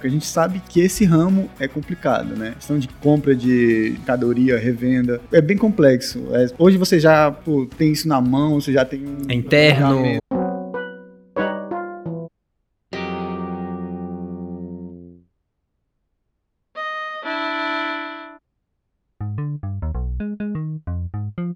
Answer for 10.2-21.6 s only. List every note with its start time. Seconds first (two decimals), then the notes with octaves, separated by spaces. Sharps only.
10.31 F#3 B3 C4
10.74 B4
11.36 G3 D#4 B4 C#5
11.71 F4
12.06 E3
12.93 F2 F#3 G4 A#4 D#5
16.76 D#5
17.23 D4 E4
19.21 G#2
19.38 D3
19.63 G2
19.82 D#2
19.95 B1
20.20 G#3
20.40 G#3
20.55 D#3
20.87 F2
21.14 G#2
21.38 F3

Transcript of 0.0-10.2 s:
Porque a gente sabe que esse ramo é complicado, né? Questão de compra de mercadoria, revenda, é bem complexo. É, hoje você já pô, tem isso na mão, você já tem um É interno, é é.